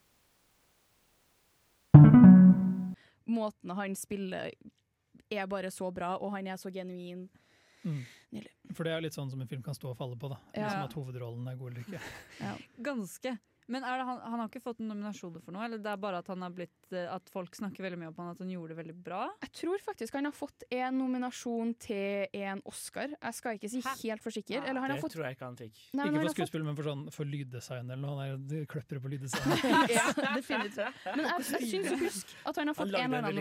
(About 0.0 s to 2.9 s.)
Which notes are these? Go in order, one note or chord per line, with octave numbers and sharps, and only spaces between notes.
D3
A3
B3
F#3